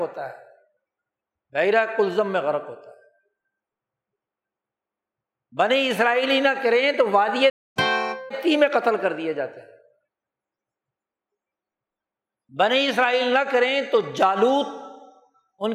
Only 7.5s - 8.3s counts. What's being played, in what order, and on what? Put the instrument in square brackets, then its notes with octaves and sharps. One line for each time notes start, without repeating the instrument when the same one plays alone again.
[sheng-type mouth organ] A3 F#4 G5 [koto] C5